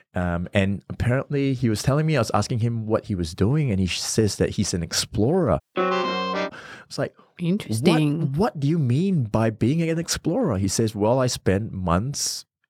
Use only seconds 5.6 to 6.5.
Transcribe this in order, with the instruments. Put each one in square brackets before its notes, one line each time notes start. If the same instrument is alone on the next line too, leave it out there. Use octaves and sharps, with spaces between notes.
[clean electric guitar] F#3 [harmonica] C4
[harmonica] G4 C5
[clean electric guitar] B1 F#2 [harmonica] C5
[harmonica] G3 D4 D#4